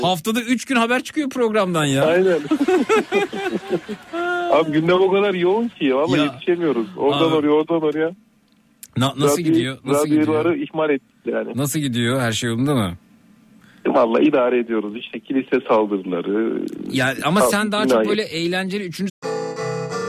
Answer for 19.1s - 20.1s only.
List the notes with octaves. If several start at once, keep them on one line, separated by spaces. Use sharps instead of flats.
C3 E3 A3
C3 E3 A3
A2 F#3 A#3 D4